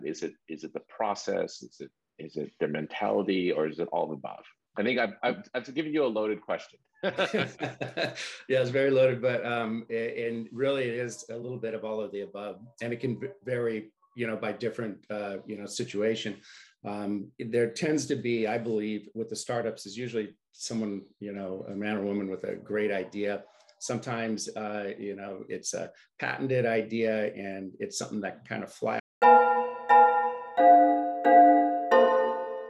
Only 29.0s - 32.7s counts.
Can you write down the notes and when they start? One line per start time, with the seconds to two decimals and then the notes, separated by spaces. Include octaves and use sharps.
29.22 B4 E5 G#5 B5
29.89 B4 E5 G#5 B5
30.57 D4 A4 C5 F5
31.24 D4 A4 C5 F5
31.91 A4 C5 E5 A5 C6